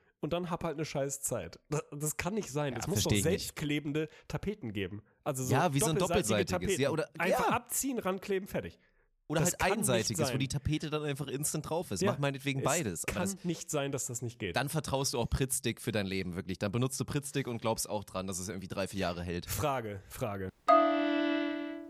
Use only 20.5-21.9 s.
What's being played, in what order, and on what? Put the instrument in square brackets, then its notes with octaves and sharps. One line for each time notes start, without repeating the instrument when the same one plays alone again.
[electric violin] D4 E4 [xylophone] E5 F5 D#6